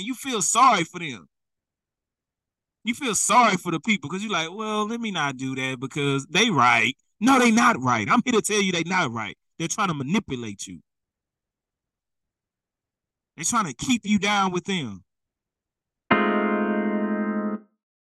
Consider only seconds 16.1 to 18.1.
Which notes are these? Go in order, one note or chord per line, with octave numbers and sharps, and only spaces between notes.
G#3 A3 C4 D#4 F4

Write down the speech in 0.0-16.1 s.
and you feel sorry for them. You feel sorry for the people because you're like, well, let me not do that because they right. No, they not right. I'm here to tell you they not right. They're trying to manipulate you. They're trying to keep you down with them.